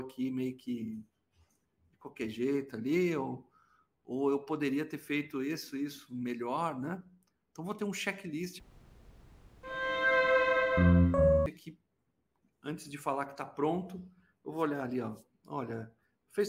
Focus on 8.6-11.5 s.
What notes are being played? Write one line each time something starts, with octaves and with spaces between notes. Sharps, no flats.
C5 E5
F2
D#2 C#5